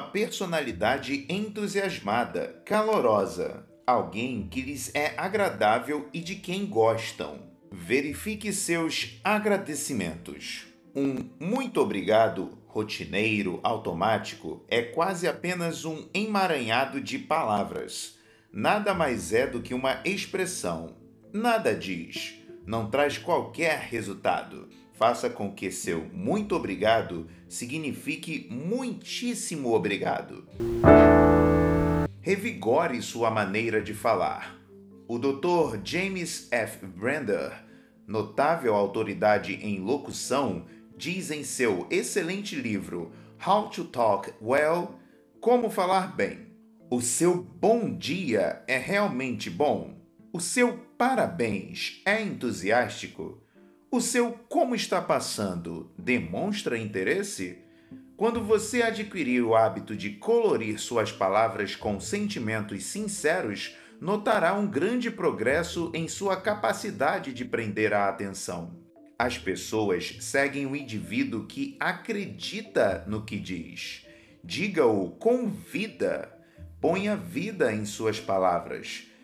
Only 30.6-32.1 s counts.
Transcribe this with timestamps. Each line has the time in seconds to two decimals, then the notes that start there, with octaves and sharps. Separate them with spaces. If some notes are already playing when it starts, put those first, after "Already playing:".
Already playing: A#2
30.84 E2 E3 A3 D4 A4